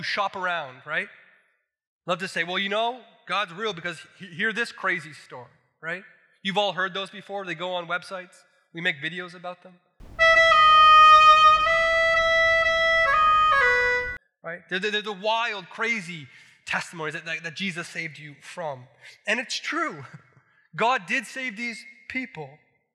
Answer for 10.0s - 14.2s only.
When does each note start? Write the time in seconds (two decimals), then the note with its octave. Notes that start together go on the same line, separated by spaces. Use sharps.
10.19 E5
10.35 E5
10.52 D#5
11.58 D#5
11.66 E5
12.15 E5
12.64 E5
13.06 C#5
13.13 D#5
13.52 C#5
13.61 B4